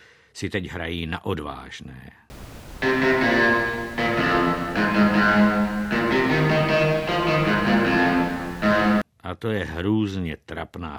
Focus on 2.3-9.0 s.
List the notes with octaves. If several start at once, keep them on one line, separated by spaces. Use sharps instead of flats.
C3
C3
A#2
A#2
F2
G#2
G#2
G#2
A#2
C3
D#3
D#3
D#3
F3
D#3
G#2
A#2
F2
G#2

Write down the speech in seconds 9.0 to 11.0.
A to je hrůzně trapná